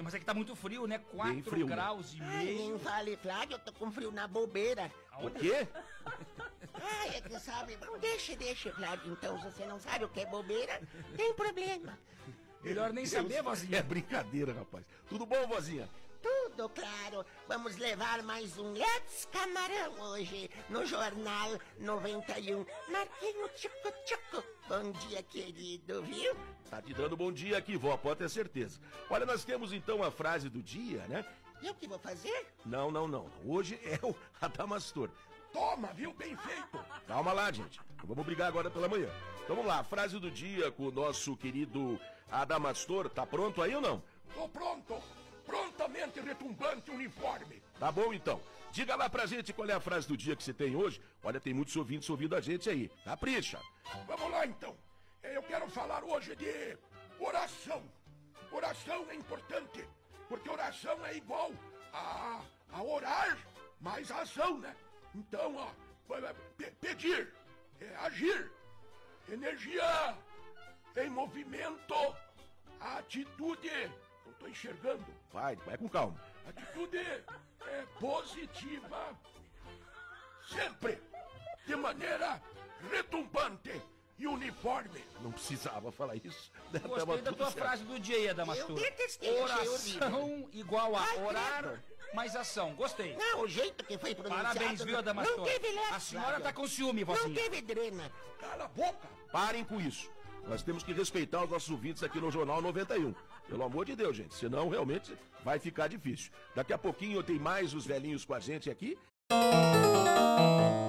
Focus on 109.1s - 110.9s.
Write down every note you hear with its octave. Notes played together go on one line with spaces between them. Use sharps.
A#3 C5
B4
E3 A#4
A#4
A2 A4
G#4
G3 F#4
F4
A#3 D#4
E3
A2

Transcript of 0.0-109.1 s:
Mas é que tá muito frio, né? 4 frio, né? graus e Ai, nem meio. fale, Flávio, eu tô com frio na bobeira. O quê? Ai, é que sabe, não deixa, deixa, Flávio. Então, se você não sabe o que é bobeira, tem problema. Melhor nem saber, É vozinha. brincadeira, rapaz. Tudo bom, vozinha? Tudo claro. Vamos levar mais um Let's Camarão hoje no Jornal 91. Marquinho Tchucu Tchucu. Bom dia, querido, viu? Tá te dando bom dia aqui, vó, pode ter certeza. Olha, nós temos então a frase do dia, né? Eu que vou fazer? Não, não, não. não. Hoje é o Adamastor. Toma, viu? Bem feito! Calma lá, gente. Não Vamos brigar agora pela manhã. Então vamos lá, a frase do dia com o nosso querido Adamastor. Tá pronto aí ou não? Tô pronto! Prontamente retumbante uniforme! Tá bom então. Diga lá pra gente qual é a frase do dia que você tem hoje. Olha, tem muitos ouvintes ouvindo a gente aí. Capricha. Vamos lá então. Eu quero falar hoje de oração. Oração é importante, porque oração é igual a, a orar mais ação, né? Então, ó, pe- pedir, é agir, energia em movimento, a atitude, tô enxergando, Vai, vai com calma. atitude é positiva, sempre, de maneira retumbante e uniforme. Não precisava falar isso. Tava Gostei da tua certo. frase do dia aí, Adamastor. Eu detestei, achei Oração igual a Ai, orar credo. mais ação. Gostei. Não, o jeito que foi pronunciado... Parabéns, viu, Adamastor? Não teve A senhora tá com ciúme, Não vozinha. teve drena. Cala a boca! Parem com isso. Nós temos que respeitar os nossos ouvintes aqui no Jornal 91. Pelo amor de Deus, gente. Senão, realmente, vai ficar difícil. Daqui a pouquinho tem mais os velhinhos com a gente aqui.